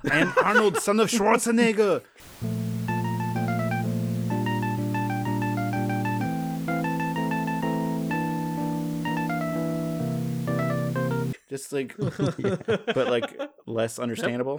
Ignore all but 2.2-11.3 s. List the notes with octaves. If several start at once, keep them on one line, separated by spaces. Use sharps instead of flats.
A#2 F3 A3
A#2 F3 A3 A5
A#5
A5
A#2 F3 A3 G5
F5
E5
G5
A#2 F3 A3
A#2 G3 D4 A5
A#5
A5
A#2 G3 D4
A5
G5
A#2 G3 D4 A#5
A5
F5
A#2 G3 D4 G5
G5
A5
E3 A3 C4 G5
E3 A3 C4 F5
A5
A5
E3 A3 C4 A#5
A5
A5
E3 A3 C4 A#5
E3 A#3 D4 A5
E3 A#3 D4
E3 A#3 D4 A#5
A5
F5
E5
E3 A#3 D4
C3 E3 A#3
C3 E3 A#3 D5
E5
D5
C3 E3 A#3 C5
A#4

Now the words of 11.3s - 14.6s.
Just like, but like less understandable.